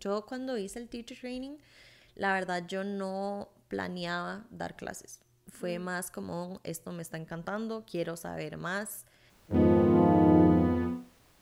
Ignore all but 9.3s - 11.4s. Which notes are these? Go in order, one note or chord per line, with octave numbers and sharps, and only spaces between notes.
F2 G#2 D#3 F3 B3